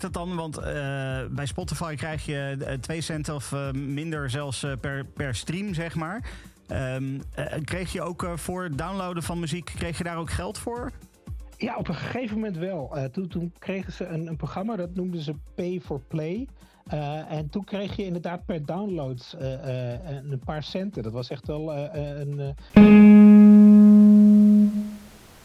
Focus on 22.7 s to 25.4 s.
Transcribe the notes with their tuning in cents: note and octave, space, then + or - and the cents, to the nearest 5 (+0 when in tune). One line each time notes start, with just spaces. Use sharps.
G#3 +10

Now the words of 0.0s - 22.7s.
dat dan? Want bij Spotify krijg je 2 cent of minder zelfs per, per stream, zeg maar. Um, kreeg je ook voor downloaden van muziek, kreeg je daar ook geld voor? Ja, op een gegeven moment wel. toen, toen kregen ze een, een programma, dat noemden ze Pay for Play. Uh, en toen kreeg je inderdaad per download uh, uh, een paar centen. Dat was echt wel een